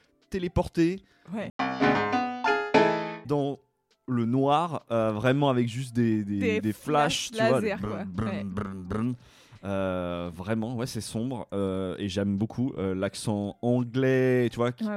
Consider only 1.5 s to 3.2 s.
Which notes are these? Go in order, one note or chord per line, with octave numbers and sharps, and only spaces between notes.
C2
D2 B2 D3 G#3
G#2
B3
G#4 F5 A5
E3 A3 D#4 E4 G#4 A4